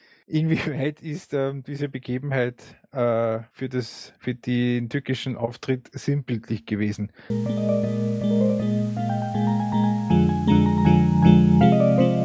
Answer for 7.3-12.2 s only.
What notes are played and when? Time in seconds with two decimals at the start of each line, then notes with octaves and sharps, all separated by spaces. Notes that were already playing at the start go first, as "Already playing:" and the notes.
Already playing: A#2 G#3 A#4
7.45 A#2 G#3 D5
7.58 D#5
7.69 D5
7.83 A#2 G#3 D#5
8.21 A#2 G#3 D5
8.31 A#4
8.41 C5
8.50 D5
8.59 A#2 G#3 D#5
8.97 A#2 G#3 F5
9.09 G5
9.22 G5
9.34 A#2 G#3 G#5
9.47 A#5
9.60 G#5
9.72 A#2 G#3 A#5
9.84 G#5
10.10 F2 D3 F3 G#3 G#5
10.29 G#5
10.47 F2 D3 F3 G#3 A#5
10.66 A#5
10.78 A#5
10.85 F2 D3 F3 G#3 G#5
11.22 F2 D3 F3 G#3 G#5
11.61 C3 F3 G#3 F5
11.72 D#5
11.80 D5
11.98 C3 F3 G#3 C5